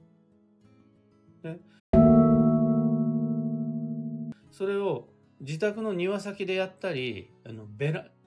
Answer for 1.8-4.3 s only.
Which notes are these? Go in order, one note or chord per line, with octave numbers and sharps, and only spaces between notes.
D#3 A3 A#3 F#4 E5